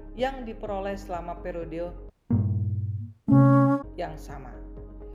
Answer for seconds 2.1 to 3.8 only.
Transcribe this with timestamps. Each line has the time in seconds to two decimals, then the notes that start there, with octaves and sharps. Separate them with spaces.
2.30 G2 A#2 A#3
3.28 C3 A3 C#4